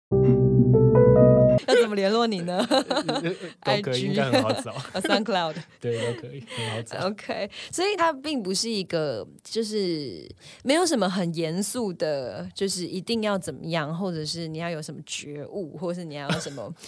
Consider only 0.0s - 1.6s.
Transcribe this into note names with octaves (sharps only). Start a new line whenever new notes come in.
C2 G4
B2
C2
B2
C2 A4
A3 B4
C2
D#5
B2
D#5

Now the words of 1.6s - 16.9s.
要怎么联络你呢？都可 IG 以，应该很好找。呃 SoundCloud。对，都可以，很好找。OK，所以它并不是一个，就是 没有什么很严肃的，就是一定要怎么样，或者是你要有什么觉悟，或是你要有什么